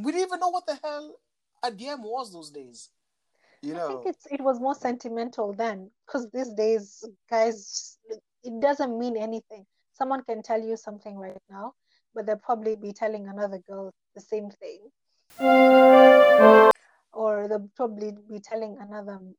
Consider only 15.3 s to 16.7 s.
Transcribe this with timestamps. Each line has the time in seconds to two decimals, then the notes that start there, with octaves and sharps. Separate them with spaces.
15.42 C4 F5
15.91 D5
16.40 A3 C5